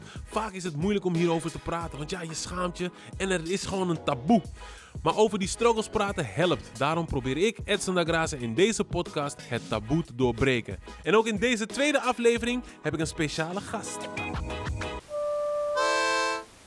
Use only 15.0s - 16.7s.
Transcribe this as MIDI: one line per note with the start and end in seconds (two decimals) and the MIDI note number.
15.11 16.04 74
15.77 16.38 64
15.77 16.38 69
15.77 16.38 72